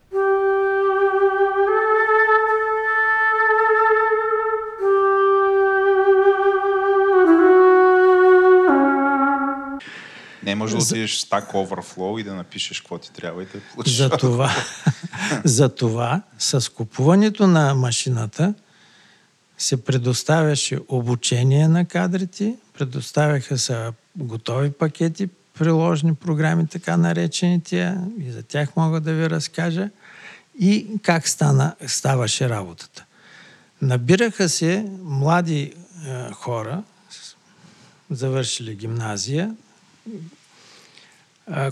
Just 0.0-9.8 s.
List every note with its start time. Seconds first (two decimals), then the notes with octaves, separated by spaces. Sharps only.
0.12 G4
1.67 A4
2.46 A4
4.79 G4
7.13 F#4
7.26 E4
7.39 F#4
8.68 C#4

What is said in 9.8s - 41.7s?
Не може да отидеш в Stack Overflow и да напишеш какво ти трябва и да получиш. За това, за това с купуването на машината се предоставяше обучение на кадрите, предоставяха се готови пакети, приложни програми, така наречените, и за тях мога да ви разкажа, и как стана, ставаше работата. Набираха се млади е, хора, завършили гимназия, е,